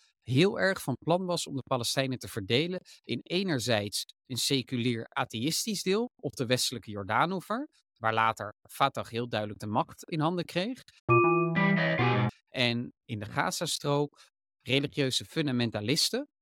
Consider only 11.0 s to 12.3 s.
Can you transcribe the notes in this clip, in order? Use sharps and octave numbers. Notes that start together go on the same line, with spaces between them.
B2 F4 D6 D#7
E3
G3 B6
C#5 D#5
B2 F4 G4 G#5
G#2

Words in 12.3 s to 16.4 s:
en in de Gazastrook religieuze fundamentalisten.